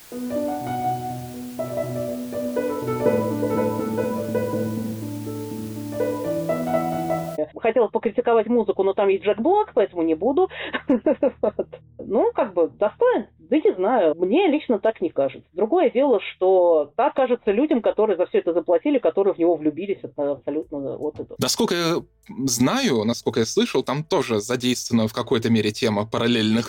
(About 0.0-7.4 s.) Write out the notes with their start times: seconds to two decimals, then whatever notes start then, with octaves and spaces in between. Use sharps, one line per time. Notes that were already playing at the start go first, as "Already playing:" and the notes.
0.12 B3
0.30 D5
0.36 D4
0.48 F#5
0.61 B2
0.67 F#5
0.84 B2 F#5
1.10 B2
1.34 B3
1.58 B2 E5
1.68 D5
1.77 E5
1.83 B2
1.96 D5
2.08 B3
2.33 B3 D5
2.56 D4 B4
2.69 A4
2.81 B2
2.87 A4
3.00 D5
3.06 A2 B4
3.30 D4
3.42 B4
3.50 A4
3.55 A2 B4
3.79 A2 A4
3.98 B4
4.03 A2
4.16 D5
4.28 A2
4.35 B4
4.53 A2 B4
4.77 A2
5.02 D4
5.26 D4 A4
5.51 A2
5.76 D4
5.92 D5
6.00 D4 B4
6.24 E3 D5
6.49 B3 E5
6.67 F#5
6.73 E3 E5
6.92 F#5
6.97 E3
7.10 E5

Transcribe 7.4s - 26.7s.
Хотела покритиковать музыку, но там есть Джек Блок, поэтому не буду. Ну, как бы, достоин? Да не знаю. Мне лично так не кажется. Другое дело, что так кажется людям, которые за все это заплатили, которые в него влюбились. Абсолютно вот это. Насколько я знаю, насколько я слышал, там тоже задействована в какой-то мере тема параллельных